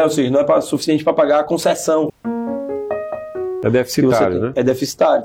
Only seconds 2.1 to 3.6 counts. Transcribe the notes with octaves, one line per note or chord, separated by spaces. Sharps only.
A#3
C#4
G#4
D#5
D#5
F#4